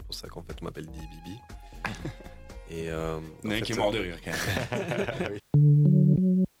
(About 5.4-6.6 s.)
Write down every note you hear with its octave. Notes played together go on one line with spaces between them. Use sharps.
D3
F#3
F#3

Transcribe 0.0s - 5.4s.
c'est pour ça qu'en fait on m'appelle DBB. Et euh, qui est mort de rire quand même.